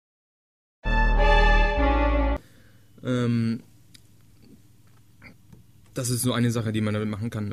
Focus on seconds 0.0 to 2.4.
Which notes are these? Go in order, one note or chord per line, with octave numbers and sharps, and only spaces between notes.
D#1 A5
G#4 D5 A5
A1 C#4 D4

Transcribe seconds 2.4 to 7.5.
Ähm, das ist so eine Sache, die man damit machen kann.